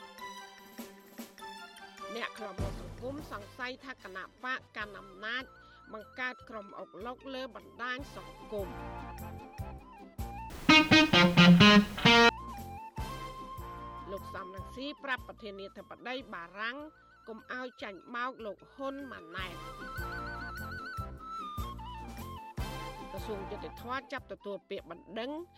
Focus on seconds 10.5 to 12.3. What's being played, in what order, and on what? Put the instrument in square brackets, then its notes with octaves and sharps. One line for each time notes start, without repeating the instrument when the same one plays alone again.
[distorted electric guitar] D#4
D#4
F3
F3
G#3
A#3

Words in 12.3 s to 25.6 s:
លោកសំរងស៊ីប្រាប់ប្រធានាធិបតីបារាំងកុំឲ្យចាញ់បោកលោកហ៊ុនម៉ាណែតសួងយុតិធធចាប់ទទួលពាក្យបណ្ដឹង